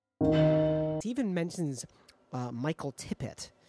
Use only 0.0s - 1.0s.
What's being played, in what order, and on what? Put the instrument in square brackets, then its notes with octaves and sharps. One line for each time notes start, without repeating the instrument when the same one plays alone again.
[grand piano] D#3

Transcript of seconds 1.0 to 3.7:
He even mentions uh, Michael Tippett,